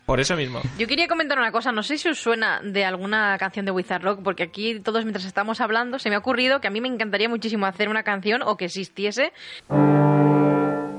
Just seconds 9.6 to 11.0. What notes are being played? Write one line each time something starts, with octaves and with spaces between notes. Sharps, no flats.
C2 D3 G3